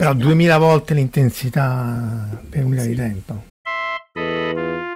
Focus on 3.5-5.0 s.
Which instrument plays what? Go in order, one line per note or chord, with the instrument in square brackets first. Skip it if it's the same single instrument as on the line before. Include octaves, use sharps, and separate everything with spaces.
[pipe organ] E5 C6
[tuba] E2 [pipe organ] A4 D#5 B5
[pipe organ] F4